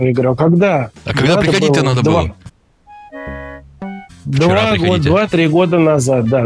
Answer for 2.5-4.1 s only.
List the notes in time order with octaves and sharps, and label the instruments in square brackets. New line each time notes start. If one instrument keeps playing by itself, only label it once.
[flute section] G#5
C#4 B4 D#5
[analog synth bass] C#2
[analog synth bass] G3 [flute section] F#5 G5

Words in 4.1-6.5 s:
Два, два-три года назад, да.